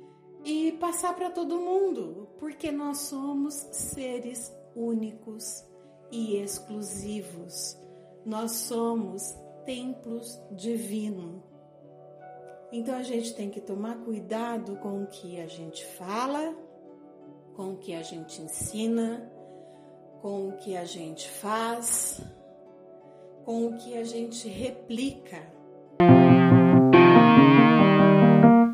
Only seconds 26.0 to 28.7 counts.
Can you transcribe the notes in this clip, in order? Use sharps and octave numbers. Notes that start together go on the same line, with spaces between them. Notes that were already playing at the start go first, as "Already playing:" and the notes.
Already playing: F3 F4
C3
C3
C3
C3
D#3 F3
A#3
C#3
A#3
G3
G3
A#3
A#3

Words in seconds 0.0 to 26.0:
e passar para todo mundo, porque nós somos seres únicos e exclusivos. Nós somos templos divinos. Então a gente tem que tomar cuidado com o que a gente fala, com o que a gente ensina, com o que a gente faz, com o que a gente replica.